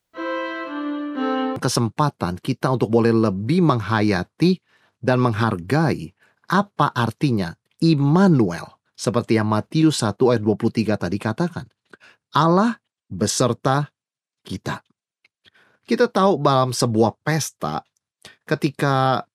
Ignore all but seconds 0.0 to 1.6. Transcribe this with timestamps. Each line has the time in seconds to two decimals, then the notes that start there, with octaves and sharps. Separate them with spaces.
0.15 E4 C5
0.67 D4
1.16 C4 A4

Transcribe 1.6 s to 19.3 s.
kesempatan kita untuk boleh lebih menghayati dan menghargai apa artinya Immanuel, seperti yang Matius 1 ayat 23 tadi katakan. Allah beserta kita. Kita tahu dalam sebuah pesta, ketika